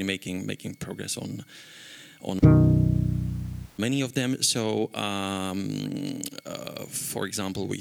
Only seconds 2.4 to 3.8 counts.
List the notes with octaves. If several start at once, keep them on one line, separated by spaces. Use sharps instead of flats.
B1 F#2 B2 D#3